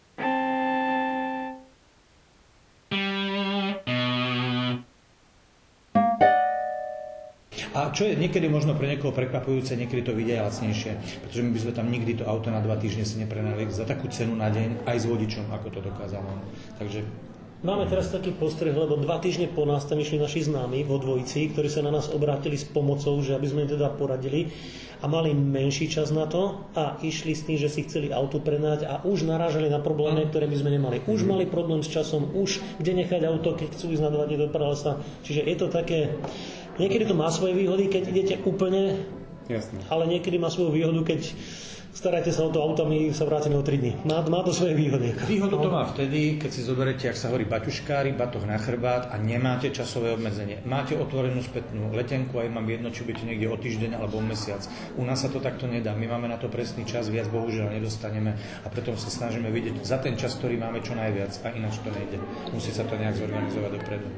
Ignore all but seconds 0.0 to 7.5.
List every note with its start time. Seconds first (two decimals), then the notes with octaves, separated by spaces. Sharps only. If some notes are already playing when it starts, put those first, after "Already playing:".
0.18 C4 A5
2.92 G3
3.88 B2
5.95 A#3
6.21 D5 D#5 F#5